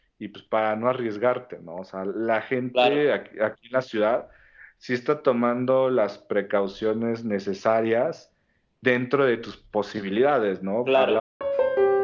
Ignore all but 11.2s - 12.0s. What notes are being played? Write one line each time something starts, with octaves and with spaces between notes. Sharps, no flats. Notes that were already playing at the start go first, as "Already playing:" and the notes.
C#5
C5
G4